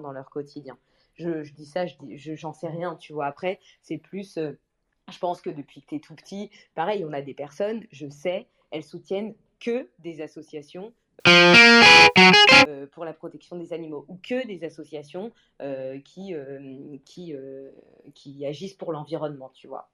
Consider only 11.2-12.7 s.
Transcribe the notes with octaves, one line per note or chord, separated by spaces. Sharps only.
F3
A#3
G#4 B4
F#3
G#4
C#4 C5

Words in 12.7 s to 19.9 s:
pour la protection des animaux ou que des associations euh, qui, euh, qui, qui agissent pour l'environnement, tu vois,